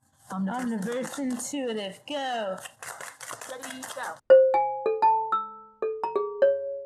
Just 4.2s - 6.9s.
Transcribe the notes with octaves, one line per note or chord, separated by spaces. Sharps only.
C5
G#5
A4
A5
E6
A4
A#5
G#4
C#5